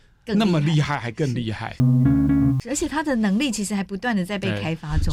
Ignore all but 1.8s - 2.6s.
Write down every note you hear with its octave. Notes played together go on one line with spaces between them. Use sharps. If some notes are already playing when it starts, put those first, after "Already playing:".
Already playing: C3 B3
D2 C#4
C#4
C3